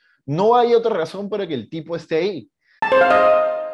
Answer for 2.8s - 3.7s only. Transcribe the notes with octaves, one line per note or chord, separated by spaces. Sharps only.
A5
C5
F5
D#5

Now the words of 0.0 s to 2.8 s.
No hay otra razón para que el tipo esté ahí.